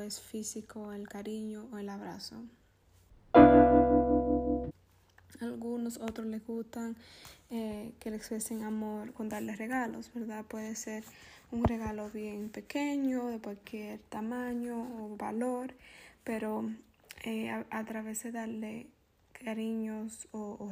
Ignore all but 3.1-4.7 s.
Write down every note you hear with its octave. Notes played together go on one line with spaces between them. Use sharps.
C2 B3 D4 E4 B4 F5